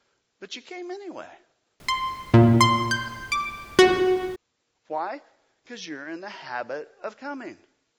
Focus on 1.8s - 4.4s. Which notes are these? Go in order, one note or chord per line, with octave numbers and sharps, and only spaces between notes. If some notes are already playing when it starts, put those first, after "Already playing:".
C6
A#2
C6
G6
D6
F#4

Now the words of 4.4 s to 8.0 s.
Why? Because you're in the habit of coming.